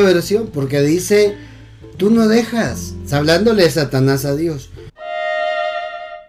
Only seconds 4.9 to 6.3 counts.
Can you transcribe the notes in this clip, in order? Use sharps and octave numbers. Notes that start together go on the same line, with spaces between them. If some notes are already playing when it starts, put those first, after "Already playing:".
D#5 F5